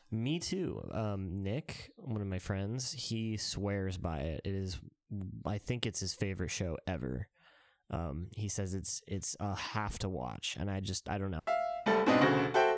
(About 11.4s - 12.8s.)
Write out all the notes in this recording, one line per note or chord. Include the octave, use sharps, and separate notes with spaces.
E5 F5
F#1 G3 A3 A4 A6
G#2 B2 C4 D4 D#5
E1 D2 C#3 F#4 C5 A#6
F#4 A4 C5 E5 G5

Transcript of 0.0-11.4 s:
Me too. Um, Nick, one of my friends, he swears by it. It is, I think it's his favorite show ever. Um, he says it's it's a have to watch, and I just I don't know.